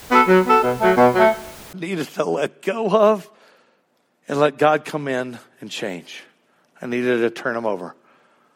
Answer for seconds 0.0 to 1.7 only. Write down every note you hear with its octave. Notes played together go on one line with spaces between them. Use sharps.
B3 F#4 A4
F#3
B3 F#4 A4
B2
F#3 A3
B2
F#3 A3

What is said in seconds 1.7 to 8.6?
needed to let go of and let God come in and change. I needed to turn them over.